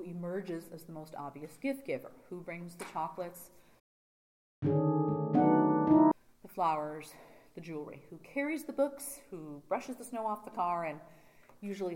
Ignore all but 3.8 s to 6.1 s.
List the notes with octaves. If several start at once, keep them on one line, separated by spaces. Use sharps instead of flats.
D3 D#3 C#4 D4 G#4
A3
F#3 A3 B3 D4 D#4 F#5
D#4 E4